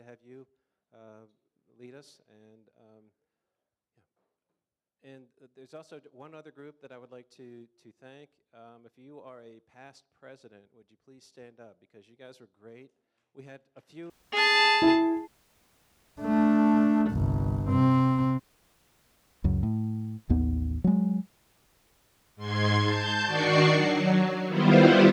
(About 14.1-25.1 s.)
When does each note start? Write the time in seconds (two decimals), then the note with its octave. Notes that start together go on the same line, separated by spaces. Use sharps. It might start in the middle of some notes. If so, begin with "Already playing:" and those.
14.33 G#4 A5
14.82 E4
16.21 A3 D4
17.11 G1 C2
17.69 C3 C4
19.44 C#2 F#2
19.63 A2
20.29 A1 D#2 B3
20.84 F#3 G#3
22.36 G#2 C6 G#6
22.82 A5 G6
23.25 D#3 D4 F#4 D5 C#6 C7
23.74 F#3
24.48 D#3 G3 B3 E4 F4 C5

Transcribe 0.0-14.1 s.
to have you uh, lead us. And um. And there's also one other group that I would like to to thank. Um, if you are a past president, would you please stand up because you guys were great. We had a few